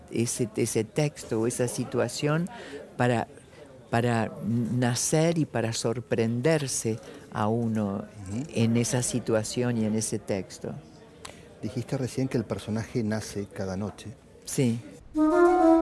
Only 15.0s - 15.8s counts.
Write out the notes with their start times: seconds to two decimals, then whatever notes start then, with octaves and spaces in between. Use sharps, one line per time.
15.15 D#4
15.31 F4
15.46 F#5
15.58 E4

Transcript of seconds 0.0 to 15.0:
ese, ese texto o esa situación para para nacer y para sorprenderse a uno en esa situación y en ese texto. Dijiste recién que el personaje nace cada noche. Sí.